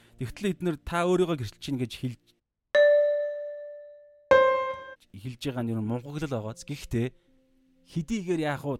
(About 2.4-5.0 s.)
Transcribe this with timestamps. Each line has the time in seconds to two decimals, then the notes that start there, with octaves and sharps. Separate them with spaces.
2.75 D5
4.31 C5